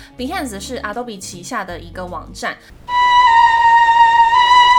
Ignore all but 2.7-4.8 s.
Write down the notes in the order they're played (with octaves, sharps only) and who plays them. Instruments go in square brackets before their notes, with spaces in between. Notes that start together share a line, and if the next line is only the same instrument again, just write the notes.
[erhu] B5
A#5
A#5
B5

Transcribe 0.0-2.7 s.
Behance 是 Adobe 旗下的一个网站。